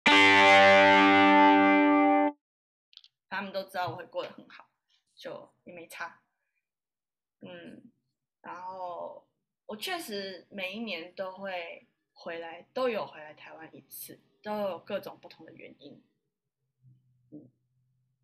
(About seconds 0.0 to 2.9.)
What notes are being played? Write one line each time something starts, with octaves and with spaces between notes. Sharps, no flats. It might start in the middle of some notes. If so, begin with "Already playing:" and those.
D4 G4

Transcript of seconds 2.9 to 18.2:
他们都知道我会过得很好，就也没差。嗯，然后我确实每一年都会回来，都有回来台湾一次，都有各种不同的原因。嗯，